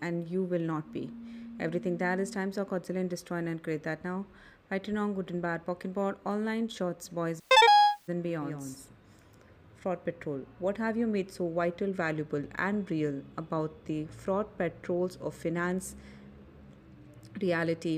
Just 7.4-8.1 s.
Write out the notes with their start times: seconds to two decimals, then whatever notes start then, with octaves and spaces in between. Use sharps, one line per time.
7.51 C5
7.56 A5
7.62 A#4
7.67 G#5